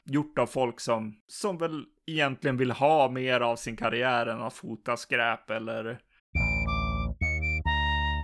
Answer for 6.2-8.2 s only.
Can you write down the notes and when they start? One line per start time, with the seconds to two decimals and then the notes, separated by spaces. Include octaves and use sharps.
6.35 A1 D2 D7
6.67 D6
7.21 D#2 C#7
7.42 D7
7.65 D2 A#5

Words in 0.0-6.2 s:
Gjort av folk som, som väl egentligen vill ha mer av sin karriär än att fota skräp eller